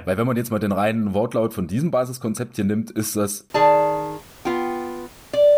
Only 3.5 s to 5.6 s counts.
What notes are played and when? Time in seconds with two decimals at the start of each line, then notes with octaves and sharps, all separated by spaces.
3.54 D#3 G#4 D5 A5
4.45 B3 F4 G5
5.33 D5